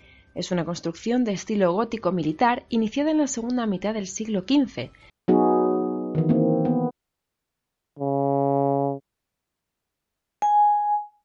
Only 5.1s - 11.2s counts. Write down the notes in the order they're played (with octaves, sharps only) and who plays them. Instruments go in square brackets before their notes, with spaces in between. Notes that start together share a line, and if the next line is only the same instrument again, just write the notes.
[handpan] F#3 B3 D#4 F#4 G#4
D#3 E3
A#3 C4
B3
[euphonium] C#3
[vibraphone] G#5